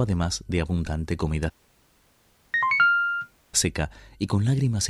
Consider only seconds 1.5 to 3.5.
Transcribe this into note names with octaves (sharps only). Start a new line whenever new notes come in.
A#6
C6
C#7
F6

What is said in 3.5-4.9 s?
seca y con lágrimas